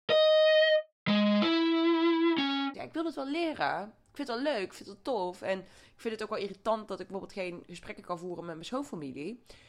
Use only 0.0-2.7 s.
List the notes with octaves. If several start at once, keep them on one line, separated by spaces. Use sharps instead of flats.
D#5
G#3
E4
C#4